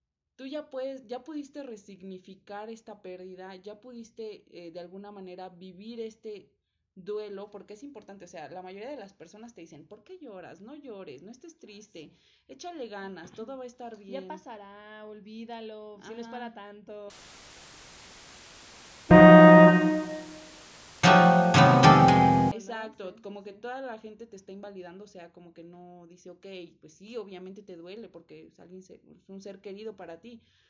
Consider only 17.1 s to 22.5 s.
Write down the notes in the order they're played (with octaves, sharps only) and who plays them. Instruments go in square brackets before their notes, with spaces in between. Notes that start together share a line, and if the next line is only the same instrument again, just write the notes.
[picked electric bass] F3 F#3 [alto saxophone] D#4
[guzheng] F3 F#3 A3 D#4 F#4 G4
C3 D#3 F#3 A3 B3
F2 D#3 G#3 G4 A4 D5
G#3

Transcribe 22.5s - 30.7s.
Exacto, como que toda la gente te está invalidando, o sea, como que no dice, ok, pues sí, obviamente te duele porque es, alguien, es un ser querido para ti,